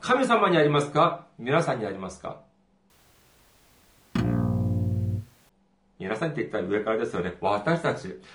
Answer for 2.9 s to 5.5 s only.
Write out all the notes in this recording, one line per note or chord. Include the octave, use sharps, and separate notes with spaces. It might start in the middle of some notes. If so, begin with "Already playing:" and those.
A#1 G2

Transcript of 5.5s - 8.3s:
皆さんって言ったら上からですよね。私たち。